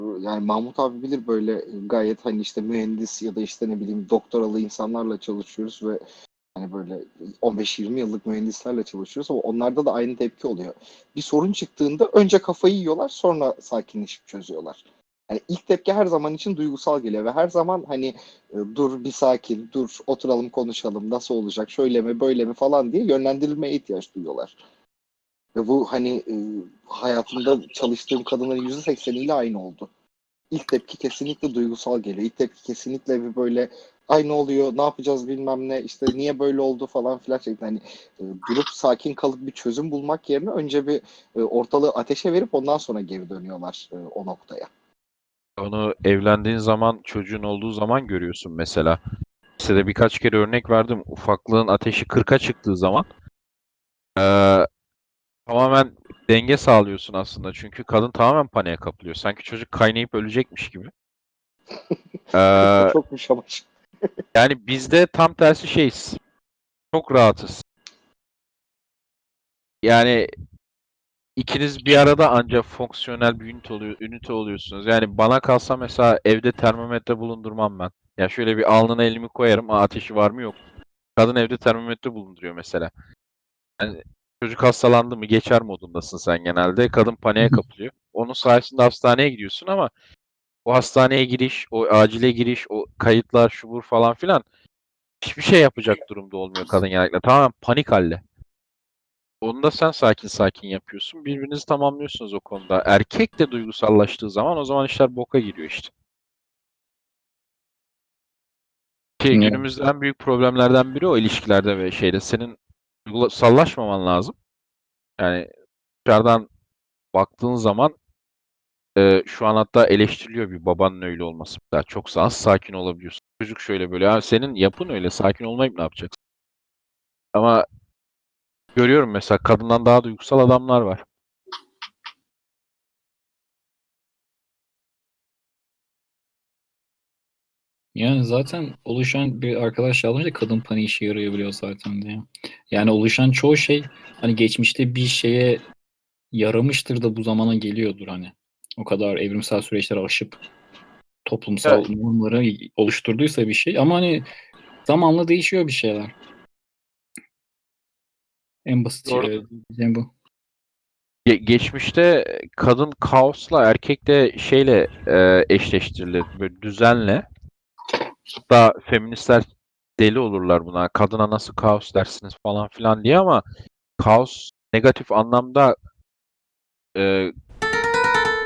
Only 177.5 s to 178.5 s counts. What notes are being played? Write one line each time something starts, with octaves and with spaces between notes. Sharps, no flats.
A4
A#4
A#4
B4
A#4
A4
A4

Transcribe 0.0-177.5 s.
yani Mahmut abi bilir böyle gayet hani işte mühendis ya da işte ne bileyim doktoralı insanlarla çalışıyoruz ve hani böyle 15-20 yıllık mühendislerle çalışıyoruz ama onlarda da aynı tepki oluyor. Bir sorun çıktığında önce kafayı yiyorlar sonra sakinleşip çözüyorlar. Yani ilk tepki her zaman için duygusal geliyor ve her zaman hani e, dur bir sakin, dur oturalım konuşalım nasıl olacak, şöyle mi böyle mi falan diye yönlendirilmeye ihtiyaç duyuyorlar. Ve bu hani e, hayatımda çalıştığım kadınların %80'iyle aynı oldu. ilk tepki kesinlikle duygusal geliyor. İlk tepki kesinlikle bir böyle ay ne oluyor, ne yapacağız bilmem ne, işte niye böyle oldu falan filan şeklinde. Hani e, durup sakin kalıp bir çözüm bulmak yerine önce bir e, ortalığı ateşe verip ondan sonra geri dönüyorlar e, o noktaya. Onu evlendiğin zaman, çocuğun olduğu zaman görüyorsun mesela. Size birkaç kere örnek verdim. Ufaklığın ateşi 40'a çıktığı zaman eee, tamamen denge sağlıyorsun aslında. Çünkü kadın tamamen paniğe kapılıyor. Sanki çocuk kaynayıp ölecekmiş gibi. Eee, Çokmuş ama. yani bizde tam tersi şeyiz. Çok rahatız. Yani ikiniz bir arada ancak fonksiyonel bir ünite, oluyor, ünite oluyorsunuz. Yani bana kalsa mesela evde termometre bulundurmam ben. Ya şöyle bir alnına elimi koyarım. Aa, ateşi var mı yok. Kadın evde termometre bulunduruyor mesela. Yani çocuk hastalandı mı geçer modundasın sen genelde. Kadın paniğe kapılıyor. Onun sayesinde hastaneye gidiyorsun ama o hastaneye giriş, o acile giriş, o kayıtlar, şubur falan filan hiçbir şey yapacak durumda olmuyor kadın genellikle. Tamamen panik halde. Onu da sen sakin sakin yapıyorsun. Birbirinizi tamamlıyorsunuz o konuda. Erkek de duygusallaştığı zaman o zaman işler boka giriyor işte. Şey, Evet. günümüzde en büyük problemlerden biri o ilişkilerde ve şeyde. Senin duygusallaşmaman lazım. Yani dışarıdan baktığın zaman e, şu an hatta eleştiriliyor bir babanın öyle olması. Daha çok az sakin olabiliyorsun. Çocuk şöyle böyle. Ya senin yapın öyle. Sakin olmayıp ne yapacaksın? Ama görüyorum mesela kadından daha duygusal adamlar var. Yani zaten oluşan bir arkadaş da kadın paniği işe yarayabiliyor zaten diye. Yani oluşan çoğu şey hani geçmişte bir şeye yaramıştır da bu zamana geliyordur hani. O kadar evrimsel süreçleri aşıp toplumsal Evet. normları oluşturduysa bir şey. Ama hani zamanla değişiyor bir şeyler. En basit Doğru. şey diyeceğim bu. Ge- geçmişte kadın kaosla erkek de şeyle e, eşleştirilir. Böyle düzenle. Hatta feministler deli olurlar buna. Kadına nasıl kaos dersiniz falan filan diye ama kaos negatif anlamda e,